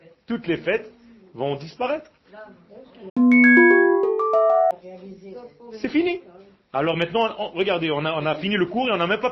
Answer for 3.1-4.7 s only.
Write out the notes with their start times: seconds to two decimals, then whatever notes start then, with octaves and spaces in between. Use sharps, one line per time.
3.17 B3
3.32 C#7
3.44 G#6
3.57 F4
3.71 G4
4.03 A4
4.19 D6
4.33 E5
4.50 F#5